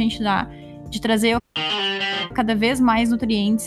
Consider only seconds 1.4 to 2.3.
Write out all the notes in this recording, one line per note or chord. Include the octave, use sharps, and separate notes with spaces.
D#3
G#3
G3
G3
F3